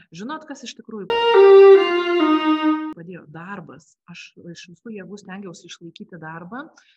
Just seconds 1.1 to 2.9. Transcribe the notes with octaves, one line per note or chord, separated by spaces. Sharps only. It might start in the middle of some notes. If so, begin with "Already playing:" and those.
Already playing: A#4
G4
F4
D#4